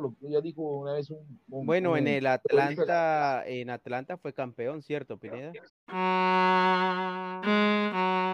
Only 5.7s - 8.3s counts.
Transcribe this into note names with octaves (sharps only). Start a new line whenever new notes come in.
F#3
G#3
F#3